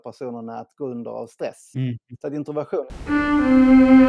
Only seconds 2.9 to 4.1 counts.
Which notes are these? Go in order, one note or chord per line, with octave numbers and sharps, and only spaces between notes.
D4
C4